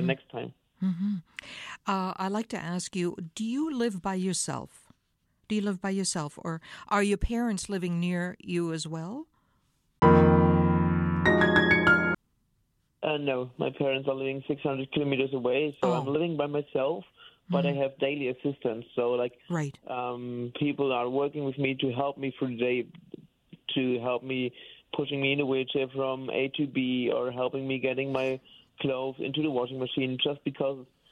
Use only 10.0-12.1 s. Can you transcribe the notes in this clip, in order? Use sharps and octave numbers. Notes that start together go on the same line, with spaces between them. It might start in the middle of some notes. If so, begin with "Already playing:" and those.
F2 D#3 A#3 B5
F3 G#3 D#4 F#4 A#6
G#6
G#6
C#7
F6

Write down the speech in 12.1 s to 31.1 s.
Uh, no, my parents are living 600 kilometers away, so Oh. I'm living by myself. But I have daily assistance, so like Right. um, people are working with me to help me through the day, to help me pushing me in a wheelchair from A to B, or helping me getting my clothes into the washing machine, just because